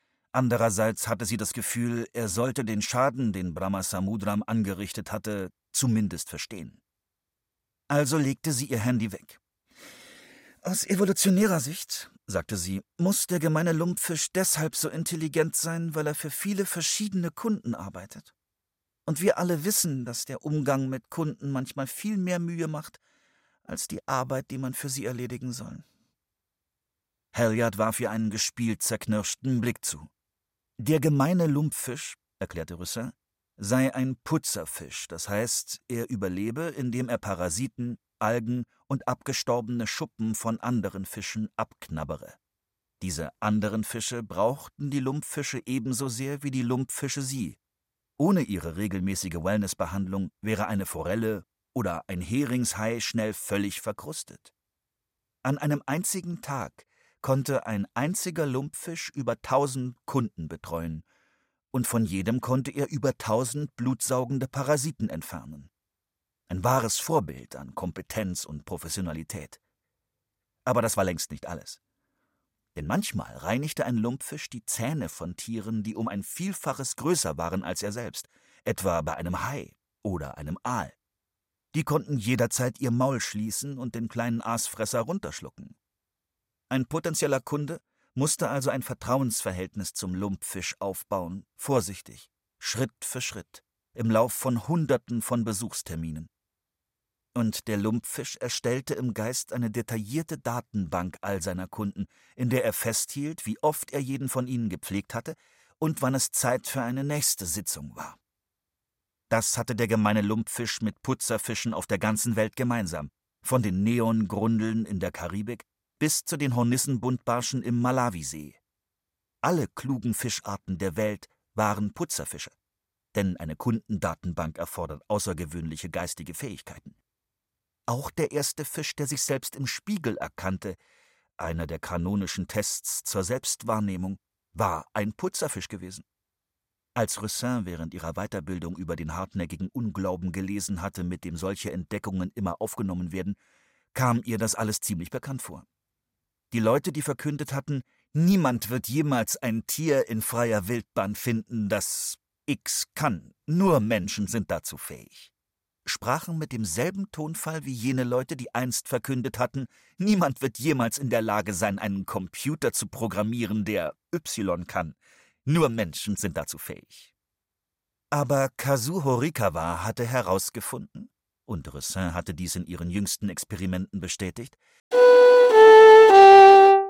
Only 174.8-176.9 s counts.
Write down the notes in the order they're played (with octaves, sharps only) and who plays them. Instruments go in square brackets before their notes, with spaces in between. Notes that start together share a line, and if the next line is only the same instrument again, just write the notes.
[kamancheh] B4
A4
G4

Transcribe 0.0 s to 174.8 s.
Andererseits hatte sie das Gefühl, er sollte den Schaden, den Brahma Samudram angerichtet hatte, zumindest verstehen. Also legte sie ihr Handy weg. Aus evolutionärer Sicht, sagte sie, muss der gemeine Lumpfisch deshalb so intelligent sein, weil er für viele verschiedene Kunden arbeitet. Und wir alle wissen, dass der Umgang mit Kunden manchmal viel mehr Mühe macht, als die Arbeit, die man für sie erledigen soll. Halliard warf ihr einen gespielt zerknirschten Blick zu. Der gemeine Lumpfisch, erklärte Rüsser, sei ein Putzerfisch, das heißt, er überlebe, indem er Parasiten, Algen und abgestorbene Schuppen von anderen Fischen abknabbere. Diese anderen Fische brauchten die Lumpfische ebenso sehr wie die Lumpfische sie. Ohne ihre regelmäßige Wellnessbehandlung wäre eine Forelle oder ein Heringshai schnell völlig verkrustet. An einem einzigen Tag konnte ein einziger Lumpfisch über tausend Kunden betreuen, und von jedem konnte er über tausend blutsaugende Parasiten entfernen. Ein wahres Vorbild an Kompetenz und Professionalität. Aber das war längst nicht alles. Denn manchmal reinigte ein Lumpfisch die Zähne von Tieren, die um ein Vielfaches größer waren als er selbst, etwa bei einem Hai oder einem Aal. Die konnten jederzeit ihr Maul schließen und den kleinen Aasfresser runterschlucken. Ein potenzieller Kunde musste also ein Vertrauensverhältnis zum Lumpfisch aufbauen, vorsichtig, Schritt für Schritt, im Lauf von Hunderten von Besuchsterminen. Und der Lumpfisch erstellte im Geist eine detaillierte Datenbank all seiner Kunden, in der er festhielt, wie oft er jeden von ihnen gepflegt hatte und wann es Zeit für eine nächste Sitzung war. Das hatte der gemeine Lumpfisch mit Putzerfischen auf der ganzen Welt gemeinsam, von den Neongrundeln in der Karibik bis zu den Hornissenbuntbarschen im Malawisee. Alle klugen Fischarten der Welt waren Putzerfische, denn eine Kundendatenbank erfordert außergewöhnliche geistige Fähigkeiten. Auch der erste Fisch, der sich selbst im Spiegel erkannte, einer der kanonischen Tests zur Selbstwahrnehmung, war ein Putzerfisch gewesen. Als Roussin während ihrer Weiterbildung über den hartnäckigen Unglauben gelesen hatte, mit dem solche Entdeckungen immer aufgenommen werden, kam ihr das alles ziemlich bekannt vor. Die Leute, die verkündet hatten, niemand wird jemals ein Tier in freier Wildbahn finden, das X kann, nur Menschen sind dazu fähig, sprachen mit demselben Tonfall wie jene Leute, die einst verkündet hatten, niemand wird jemals in der Lage sein, einen Computer zu programmieren, der Y kann, nur Menschen sind dazu fähig. Aber Kazu Horikawa hatte herausgefunden, und Ressin hatte dies in ihren jüngsten Experimenten bestätigt,